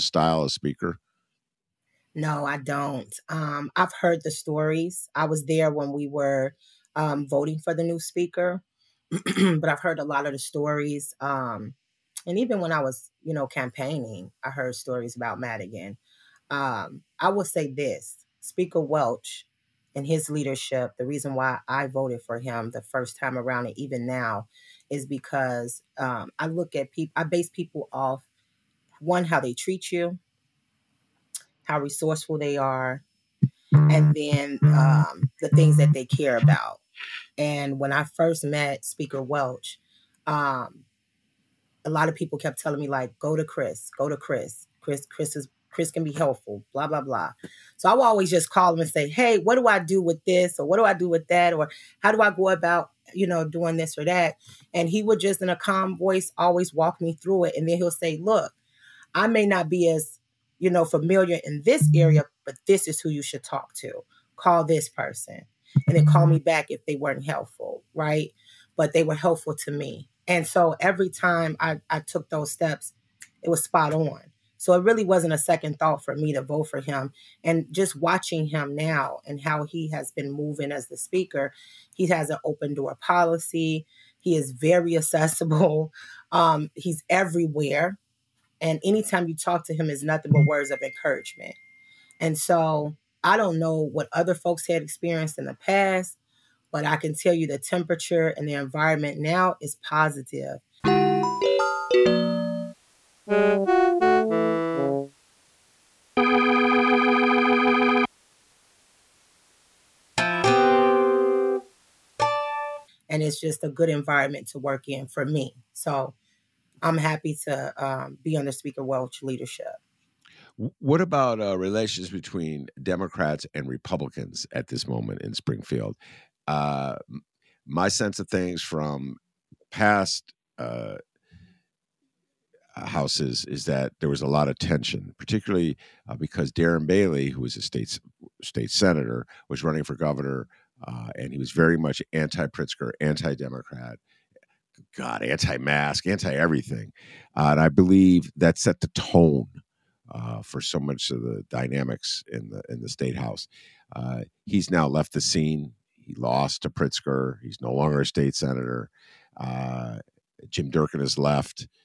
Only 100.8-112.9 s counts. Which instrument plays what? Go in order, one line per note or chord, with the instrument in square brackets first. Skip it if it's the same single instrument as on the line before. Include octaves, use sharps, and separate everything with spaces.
[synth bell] D3 G#3 E4 F4 G4 F#5
B5
G4 B4 C#5
A5 D#6 F6
F#4 B4
F3 A#3 D5
[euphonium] G3 [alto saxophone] G#3
[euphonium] F4 [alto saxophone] F#4
[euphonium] A3 [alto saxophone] F#4
[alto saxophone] E3
[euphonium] C#3
[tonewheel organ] B3 G#4 G5
[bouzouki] F3 E4
B3 C4 G4
D5 A5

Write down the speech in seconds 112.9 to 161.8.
and it's just a good environment to work in for me. So I'm happy to um, be under Speaker Welch leadership. What about uh, relations between Democrats and Republicans at this moment in Springfield? Uh, my sense of things from past uh, houses is that there was a lot of tension, particularly uh, because Darren Bailey, who was a state state senator, was running for governor, uh, and he was very much anti-Pritzker, anti-Democrat. God, anti-mask, anti-everything, uh, and I believe that set the tone uh, for so much of the dynamics in the in the state house. Uh, he's now left the scene. He lost to Pritzker. He's no longer a state senator. Uh, Jim Durkin has left